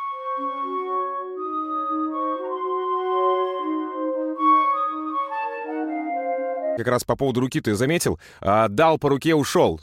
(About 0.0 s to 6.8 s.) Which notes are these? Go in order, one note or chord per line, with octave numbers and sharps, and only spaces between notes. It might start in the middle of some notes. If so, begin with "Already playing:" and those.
Already playing: C#6
C5
C#4
F#4
C#5
F#4
D#4 D#6
C#5
D#4
C5 C#6
F#4
A#5
C6
F#4
F#4
C#5
F#4
D#4
C5
D#4
D#4 C#6
C#5
D#6
D#4
D#6
C#5 C#6
A5
A#4
A5
D#4
F#5
C#4 F5
C5
C#4
F5
F4 D#5